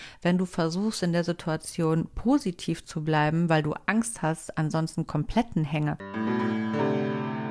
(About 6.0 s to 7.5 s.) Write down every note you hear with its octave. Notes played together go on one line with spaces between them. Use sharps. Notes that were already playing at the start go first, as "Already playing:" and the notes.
Already playing: G2
A2
B2
A2
D3
C3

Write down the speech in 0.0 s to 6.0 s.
wenn du versuchst, in der Situation positiv zu bleiben, weil du Angst hast, ansonsten kompletten Hänger